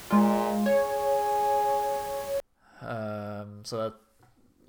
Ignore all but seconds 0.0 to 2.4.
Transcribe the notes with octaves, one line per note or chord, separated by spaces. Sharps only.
A#2 G#3 F4
G#4 C#5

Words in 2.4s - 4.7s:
Så jeg,